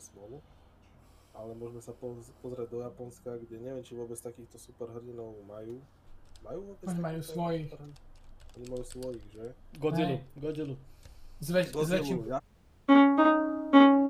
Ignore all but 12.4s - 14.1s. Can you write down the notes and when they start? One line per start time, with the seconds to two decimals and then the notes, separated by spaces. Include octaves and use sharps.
12.89 C#4
13.18 D#4
13.73 C#4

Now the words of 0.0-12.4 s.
smolu. Ale môžeme sa pozrieť do Japonska, kde neviem, či vôbec takýchto superhrdinov majú. Majú vôbec Oni majú svojich. Oni majú svojich, že? Godzilla, Godzilla. Zväč, Godzilla,